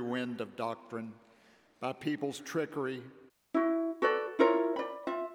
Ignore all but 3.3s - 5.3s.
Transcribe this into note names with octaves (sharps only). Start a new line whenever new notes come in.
E4 F#4
F#4 A4 B4 D5
E4 F4 A#4 C#5
D5 B5
F4 E5